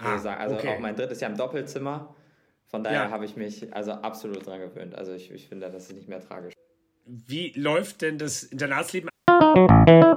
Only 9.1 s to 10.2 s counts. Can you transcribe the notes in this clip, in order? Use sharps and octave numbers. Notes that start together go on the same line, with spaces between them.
F4
D#4
F#3
A1
E3
E4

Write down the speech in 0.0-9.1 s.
würde ah, sagen, also okay. auch mein drittes Jahr im Doppelzimmer. Von daher ja. habe ich mich also absolut dran gewöhnt. Also ich, ich finde, das ist nicht mehr tragisch. Wie läuft denn das Internatsleben